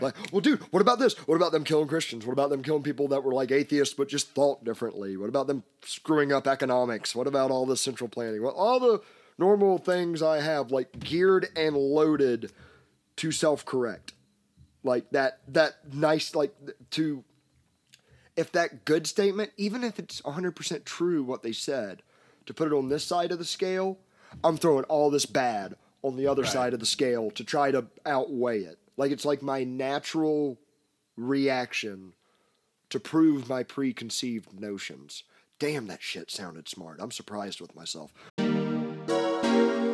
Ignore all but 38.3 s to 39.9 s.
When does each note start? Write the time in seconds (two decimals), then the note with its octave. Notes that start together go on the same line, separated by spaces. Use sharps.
38.38 D#3 G3 A#3
39.08 E4 A#4 C#5 F#5
39.43 A#3 C#4 E4 G4 A#4 C#5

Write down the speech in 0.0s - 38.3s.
Like, well, dude, what about this? What about them killing Christians? What about them killing people that were like atheists but just thought differently? What about them screwing up economics? What about all the central planning? Well, all the normal things I have like geared and loaded to self correct. Like that, that nice, like to, if that good statement, even if it's 100% true what they said, to put it on this side of the scale, I'm throwing all this bad on the other Right. side of the scale to try to outweigh it. Like it's like my natural reaction to prove my preconceived notions. Damn, that shit sounded smart. I'm surprised with myself.